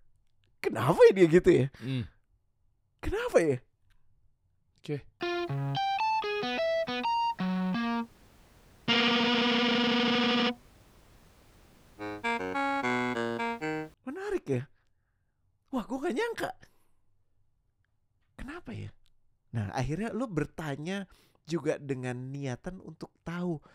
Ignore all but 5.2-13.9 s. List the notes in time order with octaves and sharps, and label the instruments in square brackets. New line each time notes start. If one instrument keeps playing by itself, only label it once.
[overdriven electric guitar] F4
C#3
G5
A5
G#4
B3
E5
B3
A#5
F#3
A#3
[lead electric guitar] A#3 B3
[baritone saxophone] G#2
A#3
F#2
C#4
B2
A#2
A#3
D#3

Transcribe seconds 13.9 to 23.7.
Menarik ya. Wah, gue gak nyangka. Kenapa ya? Nah, akhirnya lo bertanya juga dengan niatan untuk tahu,